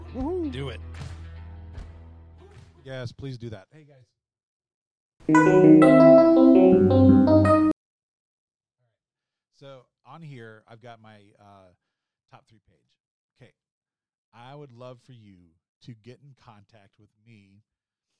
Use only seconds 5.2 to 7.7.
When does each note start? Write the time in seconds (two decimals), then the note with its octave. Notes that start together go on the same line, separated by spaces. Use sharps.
5.29 D#3
5.35 B4
5.46 F#3
5.64 D#3
5.82 C4 E5
6.00 E4
6.18 E4
6.36 C4
6.55 F#3
6.72 G2
6.90 C4
7.09 G2
7.27 D#4
7.44 D#4 D#5